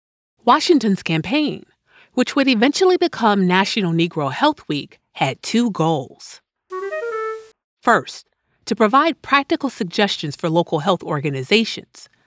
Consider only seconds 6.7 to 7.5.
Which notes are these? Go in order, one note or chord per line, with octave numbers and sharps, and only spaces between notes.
F#4
G4
D#5
A#4
A4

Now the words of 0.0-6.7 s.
Washington's campaign, which would eventually become National Negro Health Week, had two goals.